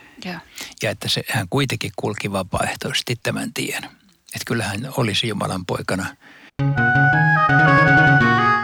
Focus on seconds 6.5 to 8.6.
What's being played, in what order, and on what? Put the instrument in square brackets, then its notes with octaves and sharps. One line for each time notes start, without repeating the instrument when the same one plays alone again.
[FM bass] C#3
[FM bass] A#2 [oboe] F#5
[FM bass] C#3
[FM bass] D#3 [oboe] G#5
[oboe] D#5
[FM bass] C#3 [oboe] F#5
[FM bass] D#3
[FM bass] C#3 [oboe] C#5
[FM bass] D#3
[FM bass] C#3 [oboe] F#5
[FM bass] D#3
[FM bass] C#3 [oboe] F#5
[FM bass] A#2 [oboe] F#4
[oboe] G#4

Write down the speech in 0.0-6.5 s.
Ja, ja että se, hän kuitenkin kulki vapaaehtoisesti tämän tien. Että kyllä hän olisi Jumalan poikana